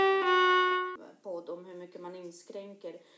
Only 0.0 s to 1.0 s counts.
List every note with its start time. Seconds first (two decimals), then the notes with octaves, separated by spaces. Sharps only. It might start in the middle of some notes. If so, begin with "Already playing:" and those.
Already playing: G4
0.24 F#4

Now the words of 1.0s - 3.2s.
podd om hur mycket man inskränker